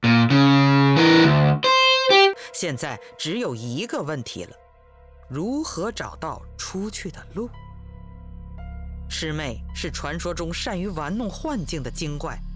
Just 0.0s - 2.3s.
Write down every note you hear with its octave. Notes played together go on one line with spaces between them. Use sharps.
A#2
C#3
E3 A#4
D2
C5
G4